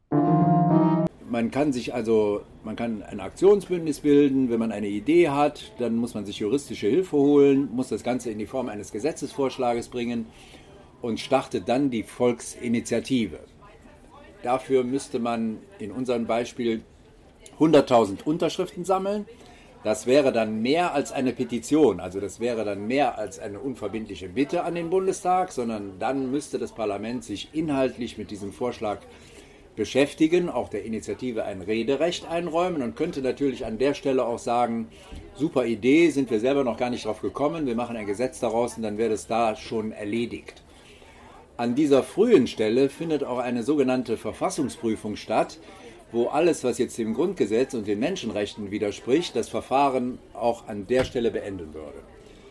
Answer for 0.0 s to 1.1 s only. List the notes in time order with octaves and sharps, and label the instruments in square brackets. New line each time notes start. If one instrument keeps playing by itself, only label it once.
[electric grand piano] D3 E3 [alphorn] F4
[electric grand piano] D#3 F3
D#3 F3
[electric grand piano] E3 F#3 [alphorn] D#4